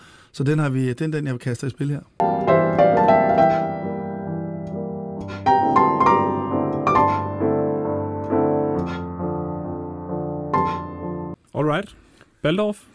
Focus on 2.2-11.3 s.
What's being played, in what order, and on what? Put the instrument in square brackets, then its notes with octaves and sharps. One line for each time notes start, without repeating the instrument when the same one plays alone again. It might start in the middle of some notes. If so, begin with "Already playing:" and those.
Already playing: [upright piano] E3 G3 A#3 [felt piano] F5 G5 A5
[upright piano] E3 [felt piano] C5 E5
[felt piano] D5 F5
[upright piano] G3 A#3 [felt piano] A5
[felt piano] E5 G5
F5
[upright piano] E3 [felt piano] E5 G5
[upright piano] G3 A#3
E3
G3 A#3
G2
[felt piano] G5 A#5
[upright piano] D3 A3 C4 E4
[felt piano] A5 C6
C6
[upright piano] G2 [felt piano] A#5 D6
[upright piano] D3 A3 C4 E4
[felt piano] D6
[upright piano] G2 [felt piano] A5 C6
[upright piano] D3 A3 C4 E4
G2
D3 A3 C4 E4
F2
D3 F3
F2
D3 F3
[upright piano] F2 [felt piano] A5 C6
[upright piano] D3 F3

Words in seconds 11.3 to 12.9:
Alright. Baldorf?